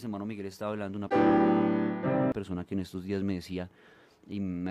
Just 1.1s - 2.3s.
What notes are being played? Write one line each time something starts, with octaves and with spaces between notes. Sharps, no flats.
A2 F#3 B3 D4 G4
C3 D#3 G3 C4